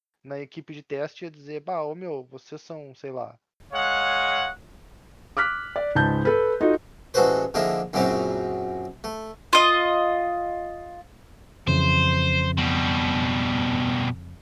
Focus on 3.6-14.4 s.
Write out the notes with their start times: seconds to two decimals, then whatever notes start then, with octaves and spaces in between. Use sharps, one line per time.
3.73 G#3 C#5 F5 F#5
5.37 D6 F6 F#6 B6
5.76 D5
5.95 C#2 G#2 A5 G6
6.25 A4 B4
6.61 D#4 F4 F#4 A4 D#5
7.14 A1 G#3 F#4 A4 B4 C5
7.54 D3 F3 G#3 A#3 E4
7.93 F#2 A#2 C#3 F#3 C4 E4
9.04 A3
9.53 F4 D#5
11.68 F2 C#3 E3 C5
12.57 B2 G3